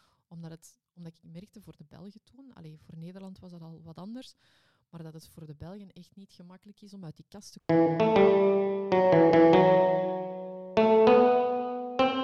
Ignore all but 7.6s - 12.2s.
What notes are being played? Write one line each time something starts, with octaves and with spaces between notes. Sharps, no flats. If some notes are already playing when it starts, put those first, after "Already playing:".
E3
A3
G3
F#3
E3
E3
F#3
A3
B3
C4